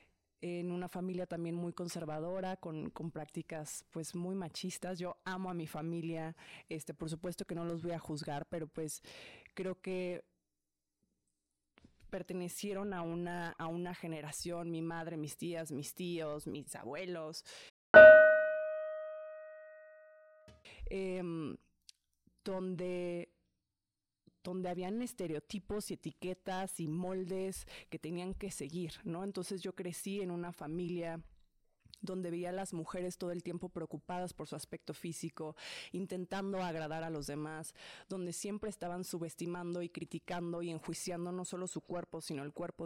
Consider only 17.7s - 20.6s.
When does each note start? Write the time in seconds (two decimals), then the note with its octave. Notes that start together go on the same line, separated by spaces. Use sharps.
17.94 D#5 F#6